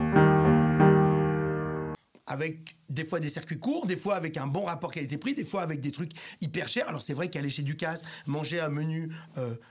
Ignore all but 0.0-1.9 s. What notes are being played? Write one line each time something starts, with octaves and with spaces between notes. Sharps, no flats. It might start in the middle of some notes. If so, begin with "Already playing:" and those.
Already playing: D#2
D#3 G3
D#2
D#3 G3